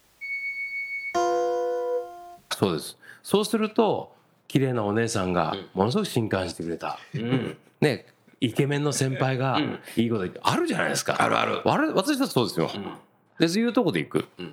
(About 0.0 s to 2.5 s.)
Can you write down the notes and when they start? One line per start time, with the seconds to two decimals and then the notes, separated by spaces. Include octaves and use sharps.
0.21 C#7
1.15 F4 B4